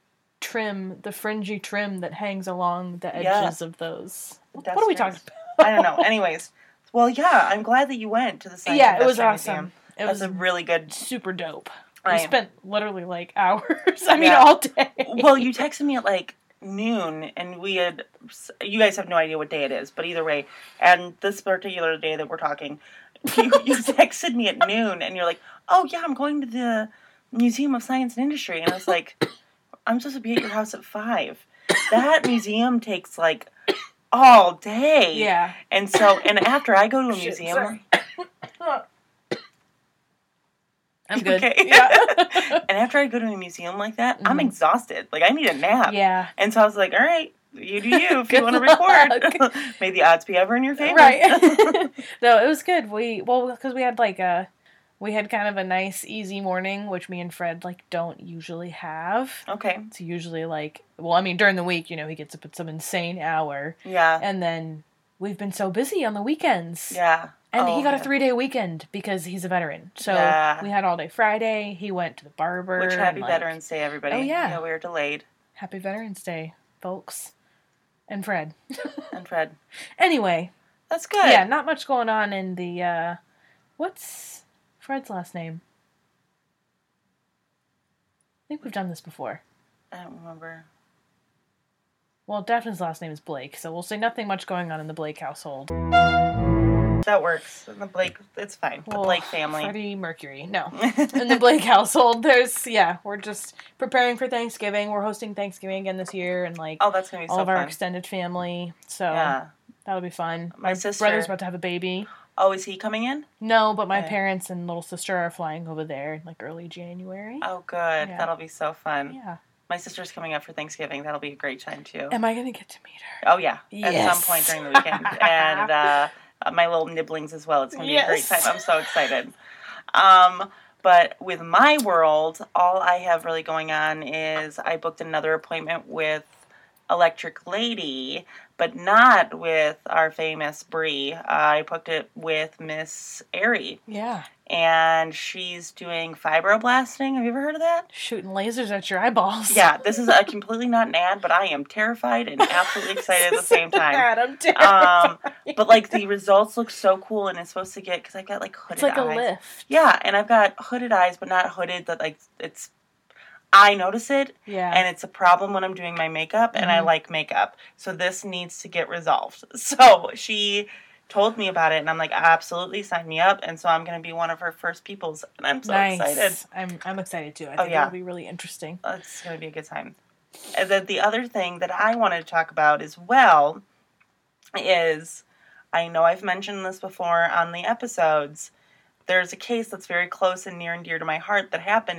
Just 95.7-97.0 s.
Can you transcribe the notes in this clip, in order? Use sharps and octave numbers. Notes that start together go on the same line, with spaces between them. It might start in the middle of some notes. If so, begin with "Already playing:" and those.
Already playing: E2 E3
F5
A#1 A2 E3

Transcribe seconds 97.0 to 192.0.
That works. The Blake, it's fine. The Well, Blake family. Freddie Mercury. No. in the Blake household, there's yeah, we're just preparing for Thanksgiving. We're hosting Thanksgiving again this year and like oh, that's gonna be all so of our extended family. So Yeah. that'll be fun. My My sister- brother's about to have a baby. Oh, is he coming in? No, but my Okay. parents and little sister are flying over there in like early January. Oh, good. Yeah. That'll be so fun. Yeah. My sister's coming up for Thanksgiving. That'll be a great time too. Am I gonna get to meet her? Oh yeah, at some point during the weekend, and uh, my little nibblings as well. It's gonna be a great time. I'm so excited. Um, but with my world, all I have really going on is I booked another appointment with Electric Lady, but not with our famous Brie. I booked it with Miss Airy, Yeah. and she's doing fibroblasting. Have you ever heard of that? Shooting lasers at your eyeballs. Yeah, this is a completely not an ad, but I am terrified and absolutely excited at the same time. I'm terrified. Um, but like the results look so cool, and it's supposed to get because I've got like hooded it's like a eyes. lift. Yeah, and I've got hooded eyes, but not hooded. That like it's, I notice it, Yeah. and it's a problem when I'm doing my makeup, and I Mhm. like makeup, so this needs to get resolved. So she told me about it, and I'm like, absolutely, sign me up. And so I'm gonna be one of her first peoples, and I'm so nice. excited. I'm I'm excited too. I Oh, think yeah. it'll be really interesting. It's gonna be a good time. And then the other thing that I wanted to talk about as well is I know I've mentioned this before on the episodes. There's a case that's very close and near and dear to my heart that happened